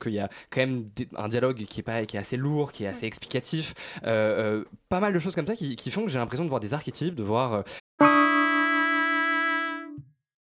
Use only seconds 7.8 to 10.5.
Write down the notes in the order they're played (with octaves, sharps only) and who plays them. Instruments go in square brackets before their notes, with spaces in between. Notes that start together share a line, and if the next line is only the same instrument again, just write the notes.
[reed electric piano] D4 C#6 D#6 [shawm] E4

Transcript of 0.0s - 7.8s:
qu'il y a quand même un dialogue qui est, pas, qui est assez lourd, qui est assez explicatif, euh, euh, pas mal de choses comme ça qui, qui font que j'ai l'impression de voir des archétypes, de voir